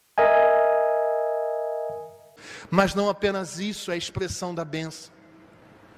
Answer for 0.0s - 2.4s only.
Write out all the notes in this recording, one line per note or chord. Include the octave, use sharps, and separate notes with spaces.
A#4 D#5 E5 G#5